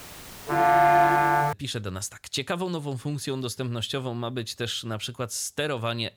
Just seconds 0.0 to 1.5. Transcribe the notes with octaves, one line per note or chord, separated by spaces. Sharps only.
D3 F4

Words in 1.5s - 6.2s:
pisze do nas tak. Ciekawą nową funkcją dostępnościową ma być też na przykład sterowanie